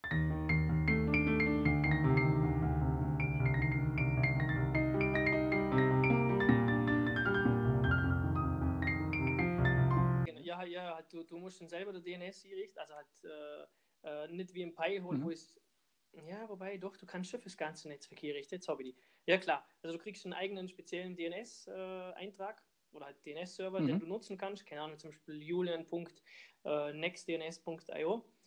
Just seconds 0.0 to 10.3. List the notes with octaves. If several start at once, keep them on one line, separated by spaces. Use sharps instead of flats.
A6
D#2 A#6
D#3
D#2 C7
D#2
A3 C7
D4
D7
A3
C7
D4
D2 C7
D#3 C7
A#6
C3
C7
D#3
D2
D2
C3
D2
C2 D7
C2
C7
A#6
D#3 C7
C7
D#3
C2 D7
C2
C7
D#3 A#6
A6
C2
D#4 C7
G3
D7
D#4 A#6
C7
D#4
G3 C7
C3
A#6
C3
D7
A#3
G3
A6
A#2 A#6
D4 A6
D4 A6
D4 A6
G6
G3 F6
G6
A#2
C2
F2 G6
F6
G6
F2
F6
D#3
D#6
F2
F2
D#3 A#6
C7
D#3
D7
C3
D7
F3 C7
C2
A6
C2
C6
F3